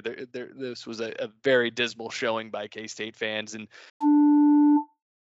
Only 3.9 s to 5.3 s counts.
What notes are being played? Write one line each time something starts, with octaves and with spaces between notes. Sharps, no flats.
D4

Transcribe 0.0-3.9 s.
There, there this was a, a very dismal showing by k-state fans. And